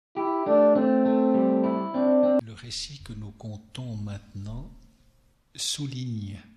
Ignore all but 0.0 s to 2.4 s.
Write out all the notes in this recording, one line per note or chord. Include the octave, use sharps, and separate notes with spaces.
E4 G4
A3 D4
A3 C4
A3
G3
E4
C4 D4
C4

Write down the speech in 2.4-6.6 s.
Le récit que nous comptons maintenant souligne